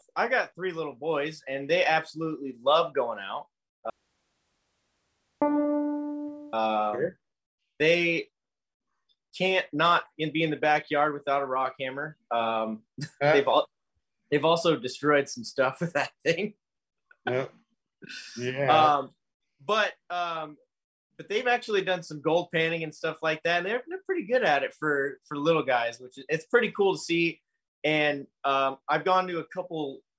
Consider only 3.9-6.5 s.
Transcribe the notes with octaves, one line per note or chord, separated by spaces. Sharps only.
D4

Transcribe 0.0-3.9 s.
I got three little boys, and they absolutely love going out.